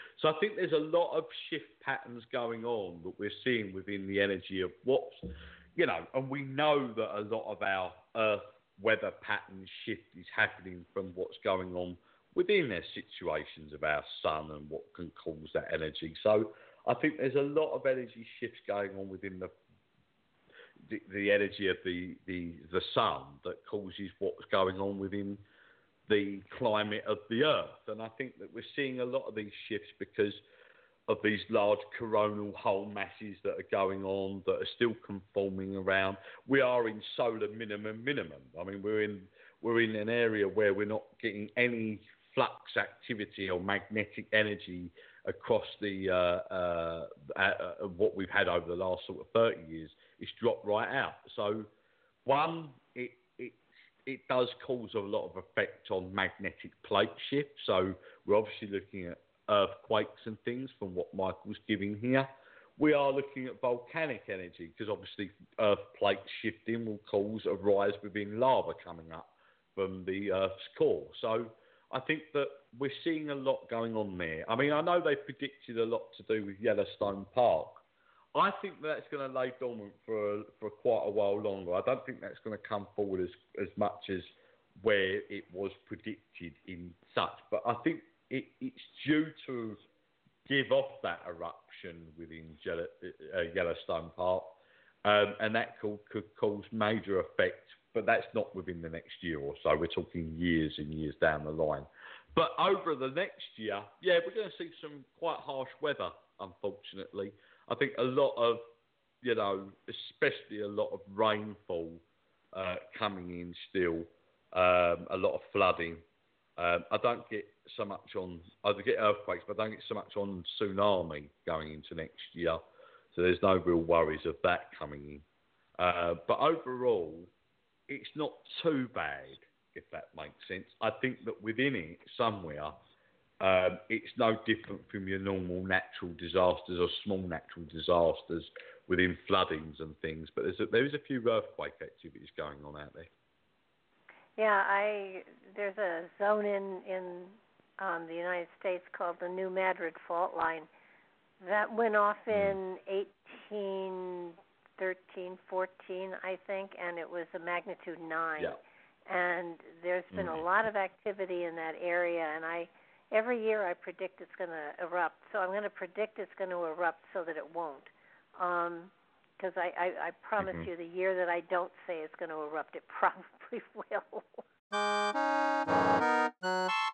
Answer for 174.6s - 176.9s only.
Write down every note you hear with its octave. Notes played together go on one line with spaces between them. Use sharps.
G#3 D6 G6
C#4 D#4
F#2 A2 E3 C#4 D#4
B3 D#4 A#4
F#3 F#6
A5 C6 C#6 E6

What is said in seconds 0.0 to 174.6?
So I think there's a lot of shift patterns going on that we're seeing within the energy of what's you know, and we know that a lot of our Earth weather pattern shift is happening from what's going on within their situations of our sun and what can cause that energy. So I think there's a lot of energy shifts going on within the the, the energy of the, the the sun that causes what's going on within the climate of the Earth. And I think that we're seeing a lot of these shifts because of these large coronal hole masses that are going on that are still conforming around. We are in solar minimum minimum. I mean, we're in we're in an area where we're not getting any flux activity or magnetic energy across the uh, uh, uh, uh what we've had over the last sort of 30 years. It's dropped right out. So, one, it, it it does cause a lot of effect on magnetic plate shift. So we're obviously looking at earthquakes and things from what Michael's giving here. We are looking at volcanic energy because obviously earth plate shifting will cause a rise within lava coming up from the Earth's core. So I think that we're seeing a lot going on there. I mean, I know they predicted a lot to do with Yellowstone Park. I think that's going to lay dormant for for quite a while longer. I don't think that's going to come forward as as much as where it was predicted in such. But I think it, it's due to give off that eruption within uh, Yellowstone Park, um, and that could, could cause major effect. But that's not within the next year or so. We're talking years and years down the line. But over the next year, yeah, we're going to see some quite harsh weather, unfortunately. I think a lot of, you know, especially a lot of rainfall uh, coming in still, um, a lot of flooding. Um, I don't get so much on, I get earthquakes, but I don't get so much on tsunami going into next year. So there's no real worries of that coming in. Uh, but overall, it's not too bad, if that makes sense. I think that within it, somewhere, um, it's no different from your normal natural disasters or small natural disasters within floodings and things. But there's a, there is a few earthquake activities going on out there. Yeah, I there's a zone in in um, the United States called the New Madrid Fault Line that went off hmm. in mm. 1813, 14, I think, and it was a magnitude nine. Yeah. And there's been mm. a lot of activity in that area, and I every year I predict it's going to erupt. So I'm going to predict it's going to erupt so that it won't. Because um, I, I, I promise mm-hmm. you, the year that I don't say it's going to erupt, it probably will.